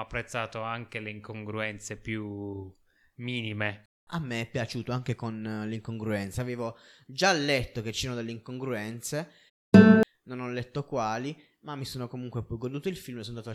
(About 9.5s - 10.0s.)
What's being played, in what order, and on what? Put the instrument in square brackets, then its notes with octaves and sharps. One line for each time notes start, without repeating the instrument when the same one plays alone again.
[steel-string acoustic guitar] A3